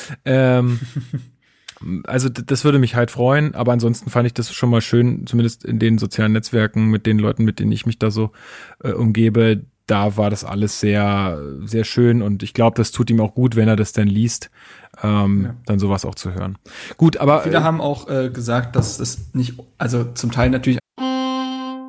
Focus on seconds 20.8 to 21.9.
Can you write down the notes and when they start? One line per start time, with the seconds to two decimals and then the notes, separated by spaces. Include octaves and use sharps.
20.99 C4 C5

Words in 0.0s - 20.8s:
Ähm, also das würde mich halt freuen, aber ansonsten fand ich das schon mal schön, zumindest in den sozialen Netzwerken mit den Leuten, mit denen ich mich da so äh, umgebe, da war das alles sehr, sehr schön und ich glaube, das tut ihm auch gut, wenn er das dann liest, ähm, Ja. dann sowas auch zu hören. Gut, aber Viele äh, haben auch äh, gesagt, dass es nicht, also zum Teil natürlich